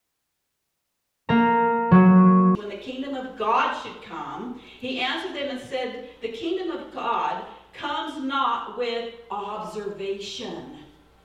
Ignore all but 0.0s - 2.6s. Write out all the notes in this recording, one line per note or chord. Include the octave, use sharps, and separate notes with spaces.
A#3 A#5
F#3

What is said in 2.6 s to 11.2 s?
when the kingdom of God should come, he answered them and said, The kingdom of God comes not with observation.